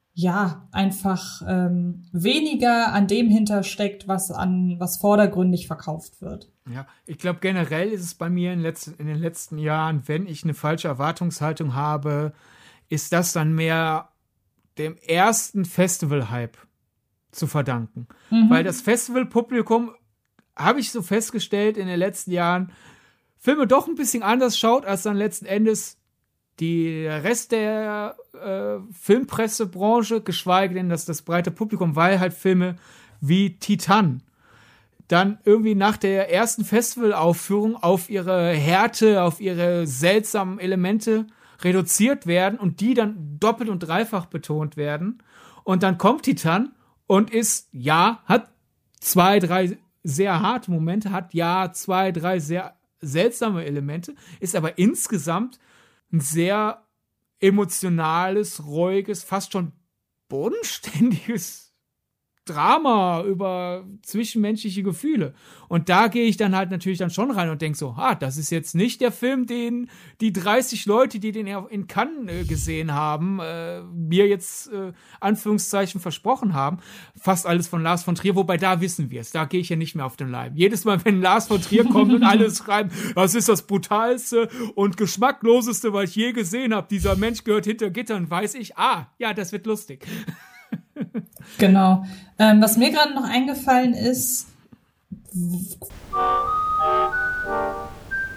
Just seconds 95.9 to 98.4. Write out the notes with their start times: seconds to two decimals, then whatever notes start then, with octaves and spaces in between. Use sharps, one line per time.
96.13 C4 F#4 A#4 D5 F#5 D6
96.46 D#6
96.80 F#4 A4 D#5 G5
97.12 F#6
97.45 A3 D4 G4 A#4 D5
98.11 G6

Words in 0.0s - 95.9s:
ja einfach ähm, weniger an dem hintersteckt, was an was vordergründig verkauft wird. Ja, ich glaube generell ist es bei mir in, letzten, in den letzten Jahren, wenn ich eine falsche Erwartungshaltung habe, ist das dann mehr dem ersten Festival-Hype zu verdanken. Mhm. Weil das Festival-Publikum, habe ich so festgestellt in den letzten Jahren, Filme doch ein bisschen anders schaut, als dann letzten Endes die Rest der äh, Filmpressebranche, geschweige denn dass das breite Publikum, weil halt Filme wie Titan dann irgendwie nach der ersten Festivalaufführung auf ihre Härte, auf ihre seltsamen Elemente reduziert werden und die dann doppelt und dreifach betont werden. Und dann kommt Titan und ist, ja, hat zwei, drei sehr harte Momente, hat ja zwei, drei sehr seltsame Elemente, ist aber insgesamt ein sehr emotionales, ruhiges, fast schon bodenständiges Drama, über zwischenmenschliche Gefühle. Und da gehe ich dann halt natürlich dann schon rein und denke so, ah, das ist jetzt nicht der Film, den die 30 Leute, die den in Cannes äh, gesehen haben, äh, mir jetzt äh, Anführungszeichen versprochen haben. Fast alles von Lars von Trier, wobei da wissen wir es. Da gehe ich ja nicht mehr auf den Leib. Jedes Mal, wenn Lars von Trier kommt und alles schreiben, das ist das brutalste und geschmackloseste, was ich je gesehen habe. Dieser Mensch gehört hinter Gittern, weiß ich, ah, ja, das wird lustig. Genau. Ähm, was mir gerade noch eingefallen ist,